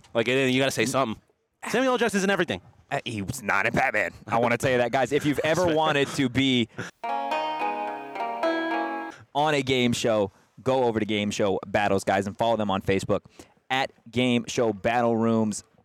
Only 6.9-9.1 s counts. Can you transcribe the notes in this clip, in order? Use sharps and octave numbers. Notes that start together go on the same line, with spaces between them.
A#3
C#4
D#3 D#4
G#3 B3
C#3
G3 A#3
B2 E4
A#3 C#4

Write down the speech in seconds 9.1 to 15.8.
on a game show, go over to Game Show Battles, guys, and follow them on Facebook at Game Show Battle Rooms,